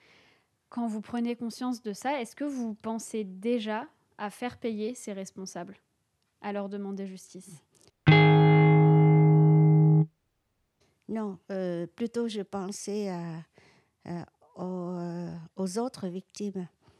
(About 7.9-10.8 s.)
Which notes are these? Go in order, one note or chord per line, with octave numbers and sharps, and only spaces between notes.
D#3 G#4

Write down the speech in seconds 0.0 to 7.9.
Quand vous prenez conscience de ça, est-ce que vous pensez déjà à faire payer ces responsables, à leur demander justice?